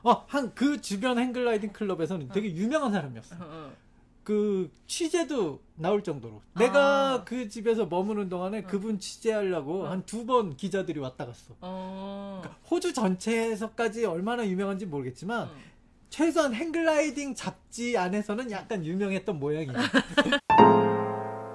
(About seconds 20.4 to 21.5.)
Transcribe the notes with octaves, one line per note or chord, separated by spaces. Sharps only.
A5
A2 F3 G#3 C4 A#5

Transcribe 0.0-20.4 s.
어, 한 그 주변 행글라이딩 클럽에서는 되게 유명한 사람이었어. うんうん。 그 취재도 나올 정도로. 아. 내가 그 집에서 머무는 동안에 그분 취재하려고 한 두 번 기자들이 왔다 갔어. おー 호주 전체에서까지 얼마나 유명한지 모르겠지만 うん 최소한 행글라이딩 잡지 안에서는 약간 유명했던 모양이야.